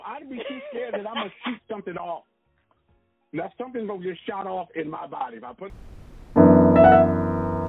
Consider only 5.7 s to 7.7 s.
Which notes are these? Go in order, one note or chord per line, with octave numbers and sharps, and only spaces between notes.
F#2 E3 B3 D4
E5
F#5
E5